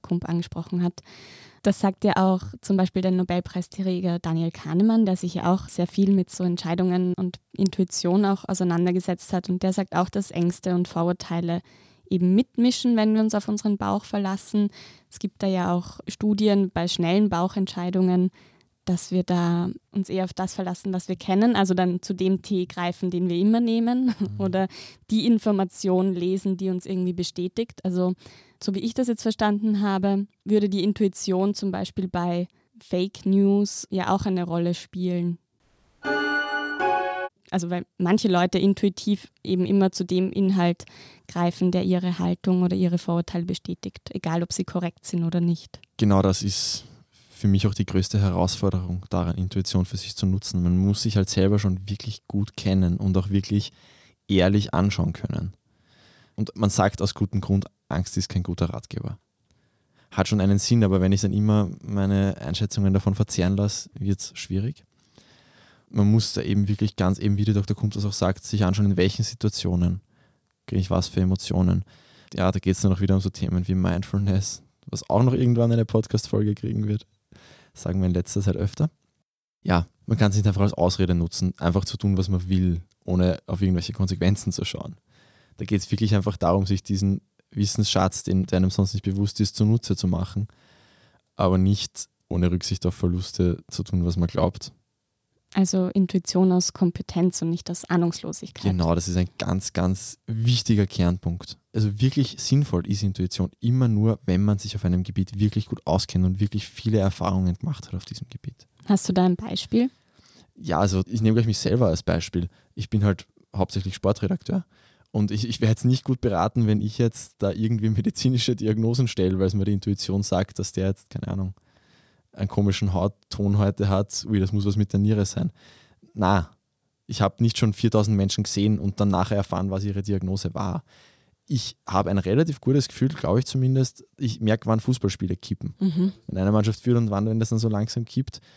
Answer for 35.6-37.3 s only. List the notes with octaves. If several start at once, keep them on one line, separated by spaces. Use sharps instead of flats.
D4 G#4 F#6
F#4 C#5 G#5 D#7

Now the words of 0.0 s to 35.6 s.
Kump angesprochen hat. Das sagt ja auch zum Beispiel der Nobelpreisträger Daniel Kahnemann, der sich ja auch sehr viel mit so Entscheidungen und Intuition auch auseinandergesetzt hat. Und der sagt auch, dass Ängste und Vorurteile eben mitmischen, wenn wir uns auf unseren Bauch verlassen. Es gibt da ja auch Studien bei schnellen Bauchentscheidungen, dass wir da uns eher auf das verlassen, was wir kennen, also dann zu dem Tee greifen, den wir immer nehmen mhm. oder die Information lesen, die uns irgendwie bestätigt. Also so wie ich das jetzt verstanden habe, würde die Intuition zum Beispiel bei Fake News ja auch eine Rolle spielen.